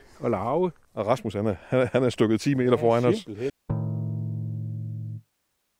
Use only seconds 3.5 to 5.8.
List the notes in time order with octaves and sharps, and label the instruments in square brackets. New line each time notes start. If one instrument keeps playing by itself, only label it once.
[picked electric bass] A2 D#3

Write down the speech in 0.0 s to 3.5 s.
og larve. Og Rasmus, han er, han er stukket 10 meter ja, foran os,